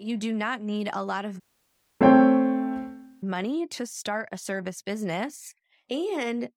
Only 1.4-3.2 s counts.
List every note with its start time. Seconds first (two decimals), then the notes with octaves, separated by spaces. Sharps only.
2.01 A3 C4 C5 C#5 G5